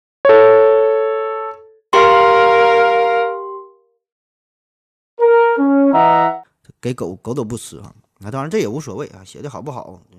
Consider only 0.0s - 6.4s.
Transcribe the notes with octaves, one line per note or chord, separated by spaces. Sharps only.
A4 C#5
G4 A#4 F5 C6
A#4
C#4
E3 E4 D#5 E5 F#5 A#5